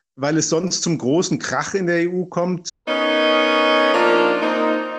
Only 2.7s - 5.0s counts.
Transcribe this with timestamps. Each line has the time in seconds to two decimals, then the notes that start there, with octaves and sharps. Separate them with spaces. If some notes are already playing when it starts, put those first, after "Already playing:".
2.88 B3 C#4 D#4 A#4 C#5
3.94 F3 A#3 D4 D#4 F4
4.42 A#3 C4 D#4